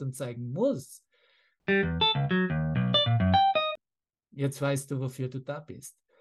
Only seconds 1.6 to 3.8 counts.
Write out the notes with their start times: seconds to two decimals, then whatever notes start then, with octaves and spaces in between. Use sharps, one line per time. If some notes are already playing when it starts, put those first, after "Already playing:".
1.68 G3
1.83 E2
2.01 A4
2.15 C#2
2.31 F#3
2.50 D#2
2.76 B1
2.94 D5
3.06 A#2
3.20 F#2
3.34 G5
3.55 D#5